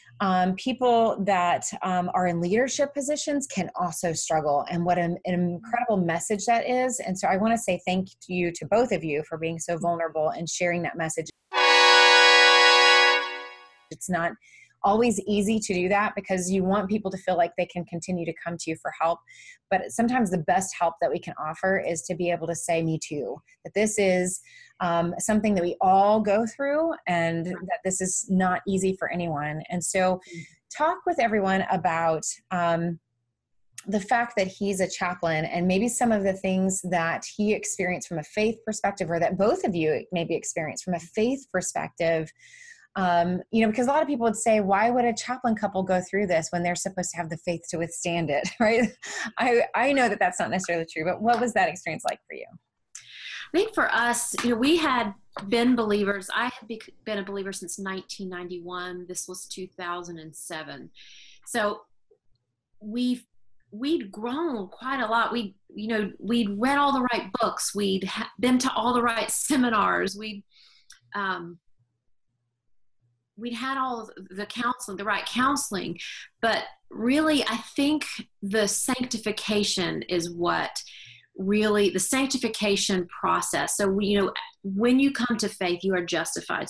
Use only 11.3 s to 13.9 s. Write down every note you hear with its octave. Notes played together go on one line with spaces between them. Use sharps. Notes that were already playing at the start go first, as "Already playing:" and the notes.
D4 F#4 B4 C#5 G#5 A#5